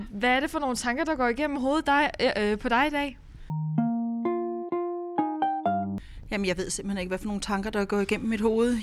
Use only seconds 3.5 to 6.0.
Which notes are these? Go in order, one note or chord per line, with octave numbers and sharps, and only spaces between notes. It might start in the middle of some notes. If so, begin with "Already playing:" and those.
Already playing: D#3 A#5
A#3
F4
F4
D#4 G#5
G5
G2 F5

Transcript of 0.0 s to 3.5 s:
Hvad er det for nogle tanker, der går igennem hovedet dig, øh, øh, på dig i dag?